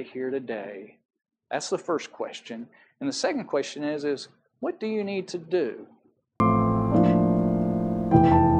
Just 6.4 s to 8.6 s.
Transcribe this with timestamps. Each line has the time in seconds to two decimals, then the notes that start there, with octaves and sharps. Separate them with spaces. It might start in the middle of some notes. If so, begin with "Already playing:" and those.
Already playing: A1 A2 F3 A3 C4 C6 D6
6.91 A2 F3 A#3 D4
8.11 F1 E2 E3 G5
8.32 A5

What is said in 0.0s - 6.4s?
hear today? That's the first question. And the second question is, is what do you need to do?